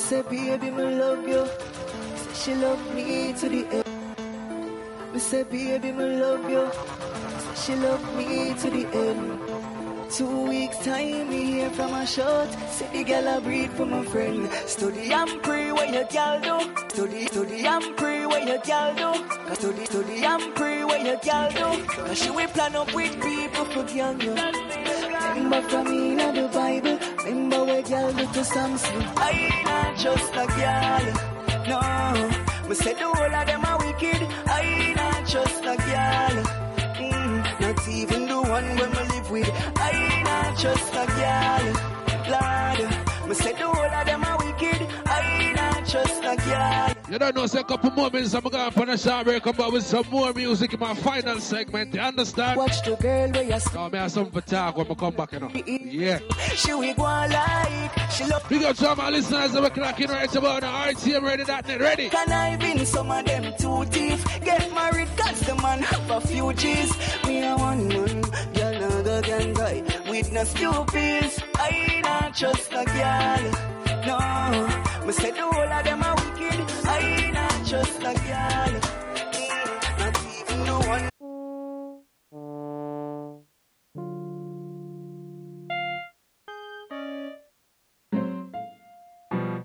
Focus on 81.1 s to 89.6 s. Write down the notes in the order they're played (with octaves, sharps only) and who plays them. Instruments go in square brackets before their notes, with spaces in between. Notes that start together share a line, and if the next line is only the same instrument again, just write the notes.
[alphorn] C#4
D3
[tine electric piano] D3 F#3 F4
[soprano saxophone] F5
[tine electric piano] G#4 [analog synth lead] G6
[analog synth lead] C#4 [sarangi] D5 [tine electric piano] D#5
[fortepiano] F#3 C4 C5
F5
[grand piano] B2 F3 G3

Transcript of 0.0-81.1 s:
say, baby, me love you. She love me to the end. Me say, baby, me love you. She love me to the end. Two weeks time, me hear from a shot. The girl I breathe for my friend. Study and pray what your girl do. Study, study and pray what your girl do. Cause study, study and pray what your girl do. Cause she will plan up with people for girl you. Remember from me in the Bible. Remember where girl do to Samson. I ain't not just a girl. No. Me say the whole of them are wicked. I ain't not just a girl not even the one when we live with. I not just a girl, Lord. Me say the whole of them are wicked. I not just a girl. You don't know, say a couple more minutes, I'm going for a short break, come back with some more music in my final segment, you understand? Watch the girl where you No, me have something for talk when I come back, you know. Yeah. She will go like, she love Big up to all my listeners that we're clocking right about now. RTM ready, that net ready. Can I win some of them two teeth? Get married, cause the man have a few G's. Me a one man, girl another can buy. With no stupids, I not trust a girl. No, me say the whole of them are wicked. I not trust a girl. Mm, Not even the one